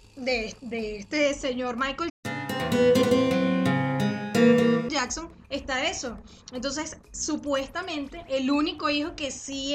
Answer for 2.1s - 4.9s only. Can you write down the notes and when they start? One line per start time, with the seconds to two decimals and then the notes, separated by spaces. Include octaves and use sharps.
2.25 C#3 D4
2.49 C4
2.60 E2
2.72 B3
2.95 E2 C4
3.03 B3
3.11 C4
3.31 F#3
3.65 C#3
4.00 G#3
4.35 E3 A#3
4.58 A#3